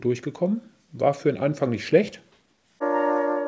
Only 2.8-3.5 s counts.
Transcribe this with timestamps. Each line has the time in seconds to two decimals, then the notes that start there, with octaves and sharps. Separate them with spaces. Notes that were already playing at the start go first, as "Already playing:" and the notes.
Already playing: D4 F4 A#4 C#5
2.91 A#5